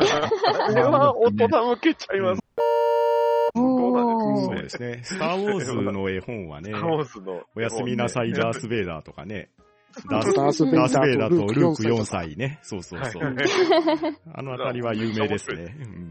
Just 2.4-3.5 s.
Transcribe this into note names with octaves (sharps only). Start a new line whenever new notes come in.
A#4 D5 A#5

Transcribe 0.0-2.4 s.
あれは大人向けちゃいます。